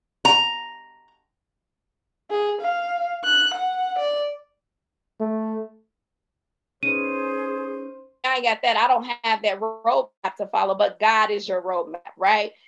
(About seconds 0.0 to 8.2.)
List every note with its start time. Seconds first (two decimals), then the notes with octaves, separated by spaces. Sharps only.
0.25 A#5
2.31 G#4
2.61 F5
3.24 F#6
3.54 F#5
3.98 D5
5.20 A3
6.83 C#4 D#4 G#4 B4 C5 D#7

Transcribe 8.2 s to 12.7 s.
I ain't got that. I don't have that roadmap to follow, but God is your roadmap, right?